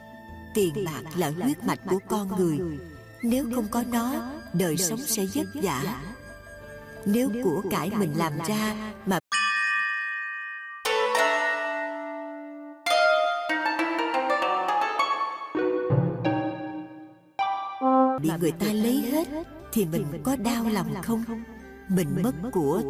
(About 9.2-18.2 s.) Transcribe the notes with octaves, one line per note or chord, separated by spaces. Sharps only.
D6 G6 A6 A#6 D#7 F#7
A3 A4 B4 C#5
D4 E5 A#5
D#5 F5
D#4
A5
E4
A#4
C4
D5
F#3
G#4
A4
C#6
D#4 F#4 B4
A#2 C#3 F3
D#4 C#5 G5
G5 B5 D6
C4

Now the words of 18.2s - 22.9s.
bị người ta lấy hết thì mình có đau lòng không? mình mất của